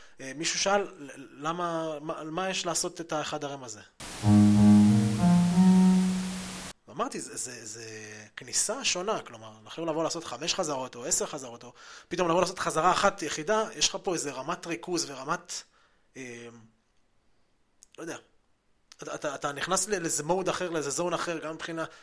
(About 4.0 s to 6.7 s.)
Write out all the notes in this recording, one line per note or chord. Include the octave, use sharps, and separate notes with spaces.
G#2
G#2
A#2
F3
F#3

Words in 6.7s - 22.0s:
ואמרתי, זה, זה, זה כניסה שונה, כלומר, אנחנו לבוא לעשות חמש חזרות או עשר חזרות, או פתאום לבוא לעשות חזרה אחת יחידה, יש לך פה איזה רמת ריכוז ורמת, אה, לא יודע, אתה, אתה, אתה נכנס לאיזה מוד אחר, לאיזה זון אחר, גם מבחינה